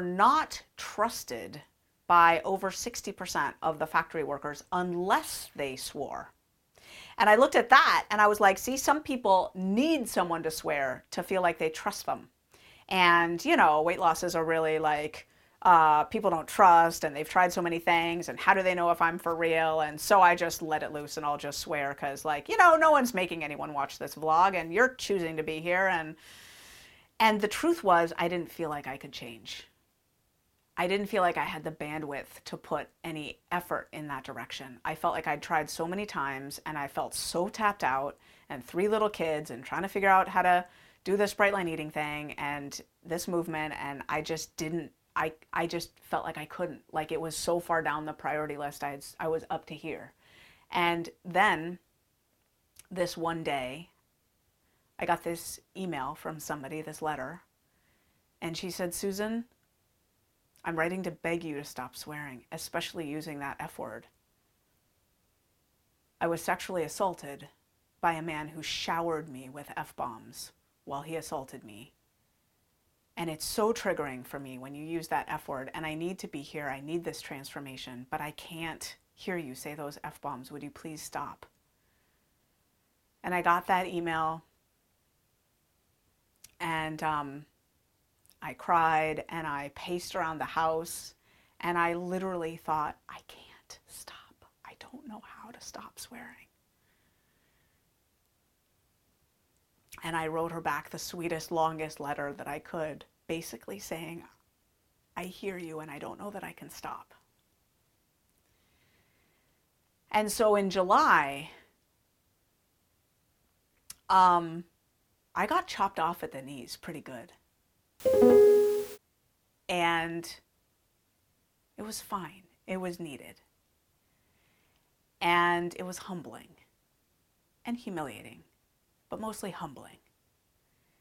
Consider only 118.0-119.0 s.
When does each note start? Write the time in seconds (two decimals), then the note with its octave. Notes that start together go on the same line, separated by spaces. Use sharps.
118.05 C5
118.13 G#4
118.22 B3
118.30 G#4